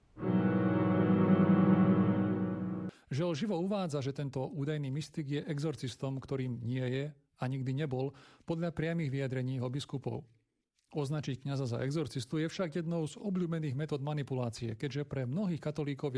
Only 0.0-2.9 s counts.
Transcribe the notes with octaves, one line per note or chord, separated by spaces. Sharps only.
G#2 B2 D#3 E3 F#3 G3